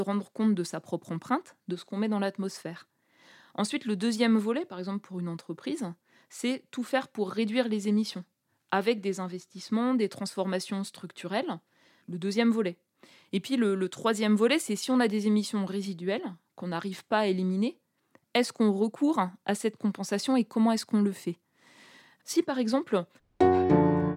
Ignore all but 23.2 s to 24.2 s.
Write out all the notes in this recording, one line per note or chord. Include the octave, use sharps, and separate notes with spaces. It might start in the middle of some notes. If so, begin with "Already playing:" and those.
F#2 F#4
D3 F3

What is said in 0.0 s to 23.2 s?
rendre compte de sa propre empreinte, de ce qu'on met dans l'atmosphère. Ensuite, le deuxième volet, par exemple pour une entreprise, c'est tout faire pour réduire les émissions, avec des investissements, des transformations structurelles. Le deuxième volet. Et puis le, troisième volet, c'est si on a des émissions résiduelles qu'on n'arrive pas à éliminer, est-ce qu'on recourt à cette compensation et comment est-ce qu'on le fait? Si par exemple,